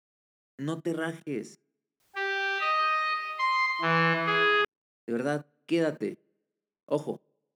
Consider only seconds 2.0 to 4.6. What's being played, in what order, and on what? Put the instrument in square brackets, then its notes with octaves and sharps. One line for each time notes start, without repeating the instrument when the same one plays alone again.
[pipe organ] G4
D#5
C6
E3
G#4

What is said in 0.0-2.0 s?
No te rajes.